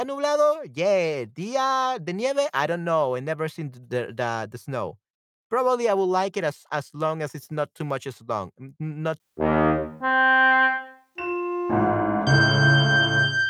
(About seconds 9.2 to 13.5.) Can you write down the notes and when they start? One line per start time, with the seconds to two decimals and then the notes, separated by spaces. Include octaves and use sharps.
9.39 D#2
10.03 C4
11.18 F4 E7
11.69 A1 G#2
12.27 C#2 A2 C#3 G6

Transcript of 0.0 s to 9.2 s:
nublado? Yeah. ¿Día de nieve? I don't know. I never seen the the snow. Probably I will like it as as long as it's not too much long, not